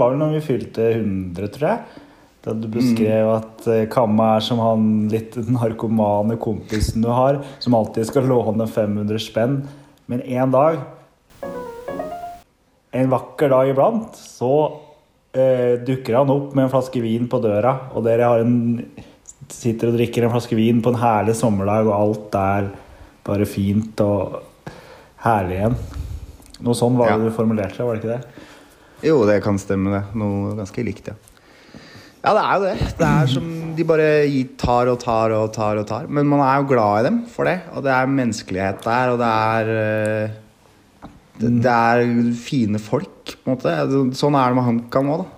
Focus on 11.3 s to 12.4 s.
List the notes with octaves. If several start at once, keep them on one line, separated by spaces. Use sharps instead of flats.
F#2 F3 B3 C#5
B4
A#4
B4
F2 C#3 F#3 C#4 C#5
D#5
F5
F5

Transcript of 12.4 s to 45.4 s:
en vakker dag iblant, så eh, dukker han opp med en flaske vin på døra, og dere har en, sitter og drikker en flaske vin på en herlig sommerdag, og alt er bare fint og herlig igjen. Noe sånn var Ja. det du formulerte, var det ikke det? Jo, det kan stemme, det. Noe ganske likt, ja. Ja, det er jo det. Det er som de bare tar og tar og tar og tar. Men man er jo glad i dem for det. Og det er menneskelighet der, og det er eh, det, det er fine folk, på en måte. Sånn er det med HamKam òg, da.